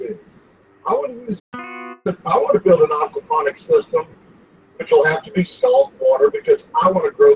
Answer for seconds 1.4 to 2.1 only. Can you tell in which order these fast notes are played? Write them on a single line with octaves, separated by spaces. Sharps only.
B3 F4 F#4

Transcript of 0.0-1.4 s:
to do. I want to use